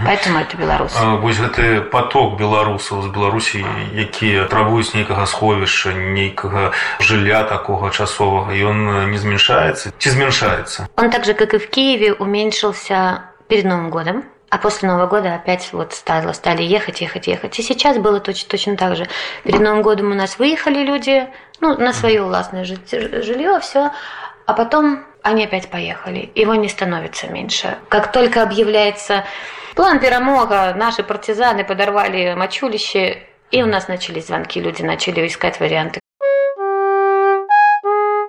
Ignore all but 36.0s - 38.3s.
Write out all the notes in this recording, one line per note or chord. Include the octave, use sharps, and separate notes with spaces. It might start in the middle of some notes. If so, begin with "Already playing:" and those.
C#5
G4
G#5
G#4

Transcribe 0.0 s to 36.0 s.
Поэтому это белорусы. А, вось гэты поток беларусаў з Беларусі, якія трабуюць нейкага сховішча, нейкага жылля такого часовага, и он не зменшается, ці зменшается? Он так же, как и в Киеве, уменьшился перед Новым годом. А после Нового года опять вот стало, стали ехать, ехать, ехать. И сейчас было точно, точно так же. Перед Новым годом у нас выехали люди, ну, на свое властное жилье, все. А потом они опять поехали. Его не становится меньше. Как только объявляется план перемога, наши партизаны подорвали мочулище, и у нас начались звонки, люди начали искать варианты,